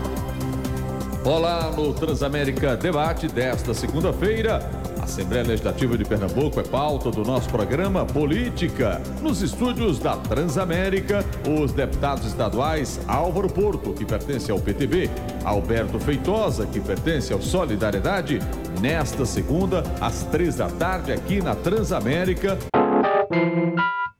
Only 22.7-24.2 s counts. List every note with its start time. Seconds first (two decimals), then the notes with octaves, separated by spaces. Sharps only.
22.74 G#3 B3 C#4 F4 G#4 A4
23.03 G4 G#4 D5 D#5 G5
23.30 E3 F3 E4 C7
23.77 B5 F6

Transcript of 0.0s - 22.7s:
Olá, no Transamérica Debate desta segunda-feira. Assembleia Legislativa de Pernambuco é pauta do nosso programa Política. Nos estúdios da Transamérica, os deputados estaduais Álvaro Porto, que pertence ao PTB, Alberto Feitosa, que pertence ao Solidariedade, nesta segunda, às três da tarde, aqui na Transamérica.